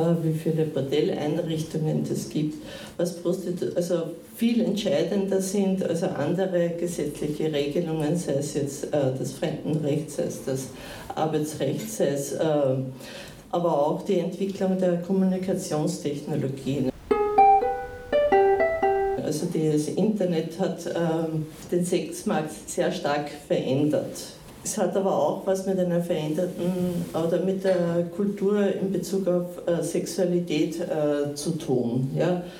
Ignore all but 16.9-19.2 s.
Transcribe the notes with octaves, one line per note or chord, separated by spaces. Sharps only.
G#4
G5
B4
D5
G4
E5
G4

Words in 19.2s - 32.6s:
Also das Internet hat ähm, den Sexmarkt sehr stark verändert. Es hat aber auch was mit einer veränderten oder mit der Kultur in Bezug auf äh, Sexualität äh, zu tun, ja?